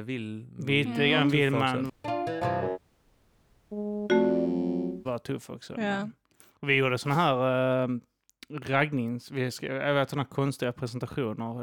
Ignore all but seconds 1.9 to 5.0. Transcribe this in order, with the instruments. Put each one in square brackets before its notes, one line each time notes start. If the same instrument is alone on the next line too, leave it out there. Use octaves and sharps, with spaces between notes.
[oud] D4 F4
E3
[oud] G2 C3 E3 [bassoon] F3
[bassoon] F#2
[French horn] G#3
[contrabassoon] F2 [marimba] A3 F#4 [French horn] D5
[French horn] F#3